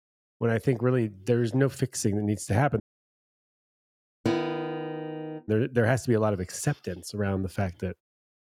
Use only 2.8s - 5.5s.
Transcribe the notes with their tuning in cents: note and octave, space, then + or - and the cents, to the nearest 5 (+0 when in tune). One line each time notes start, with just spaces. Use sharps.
D#3 +0 B3 +0 E4 +40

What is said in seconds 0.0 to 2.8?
when I think really there's no fixing that needs to happen.